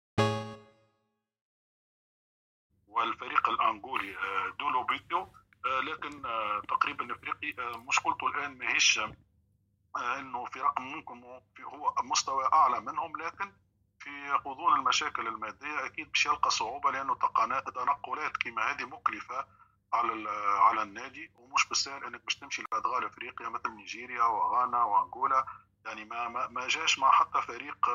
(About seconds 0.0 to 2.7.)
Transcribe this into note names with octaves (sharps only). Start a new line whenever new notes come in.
A2 G#4 C#5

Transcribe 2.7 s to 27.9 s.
والفريق الأنغولي آه، دولو بيتيو آه، لكن آه، تقريبا الافريقي مشكلته الآن ماهيش إنه فرق ممكن مو- في- هو مستوى أعلى منهم لكن في غضون المشاكل المادية أكيد باش يلقى صعوبة لأنه تنقلات كما هذه مكلفة على على النادي ومش بالسهل إنك باش تمشي لأدغال إفريقيا مثل نيجيريا وغانا وأنغولا. يعني ما ما جاش مع حتى فريق